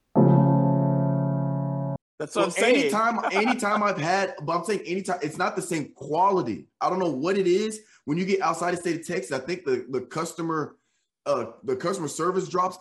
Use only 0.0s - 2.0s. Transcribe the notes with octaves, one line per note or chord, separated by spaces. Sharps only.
C#3 F3 A3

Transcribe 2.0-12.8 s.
That's what I'm So saying. anytime, anytime I've had, but I'm saying anytime, it's not the same quality. I don't know what it is. When you get outside the state of Texas, I think the, the customer, uh, the customer service drops.